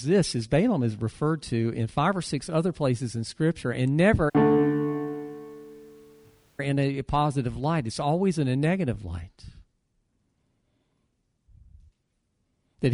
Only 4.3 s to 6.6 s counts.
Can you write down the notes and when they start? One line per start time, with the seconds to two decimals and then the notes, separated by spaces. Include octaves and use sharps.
4.35 D3 A3